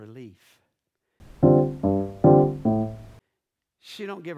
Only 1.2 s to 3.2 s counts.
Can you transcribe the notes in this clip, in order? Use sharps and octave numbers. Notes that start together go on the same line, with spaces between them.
D3 G3 C4 F4
G2
D3 G3 C4 F4
A2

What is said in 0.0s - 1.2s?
relief.